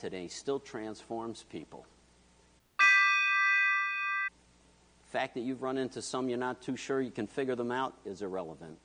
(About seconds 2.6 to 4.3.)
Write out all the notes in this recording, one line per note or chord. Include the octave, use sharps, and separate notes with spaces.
D6 G6 B6 D#7